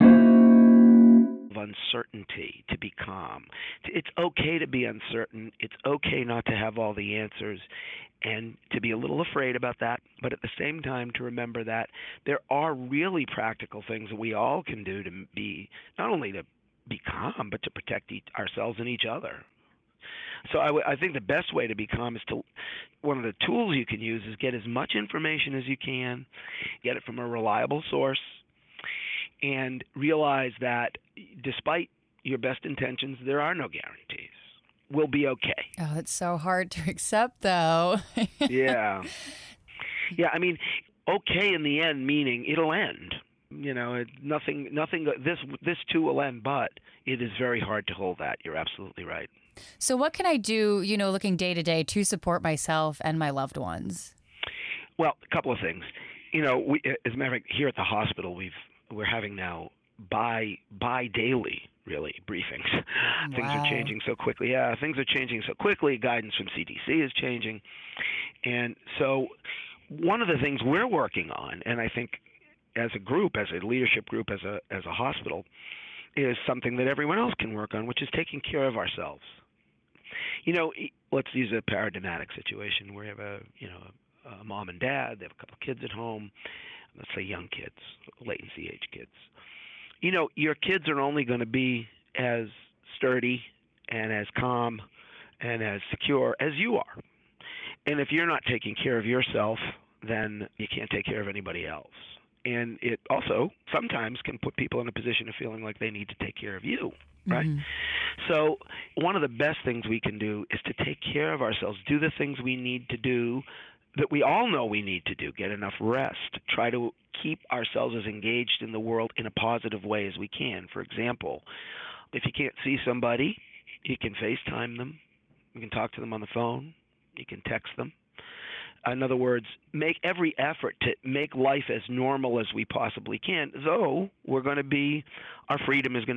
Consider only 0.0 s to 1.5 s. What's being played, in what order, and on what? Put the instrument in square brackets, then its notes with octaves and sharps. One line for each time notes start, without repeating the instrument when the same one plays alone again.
[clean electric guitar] A#3 C#4 D#4 E4 F#4 C5